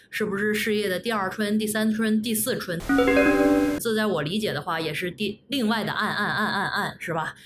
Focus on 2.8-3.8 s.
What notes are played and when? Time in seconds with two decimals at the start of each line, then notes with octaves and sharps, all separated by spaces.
2.89 C#4
2.98 B4
3.08 G4
3.17 D5
3.26 D4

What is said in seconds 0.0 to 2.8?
是不是事业的第二春、第三春、第四春？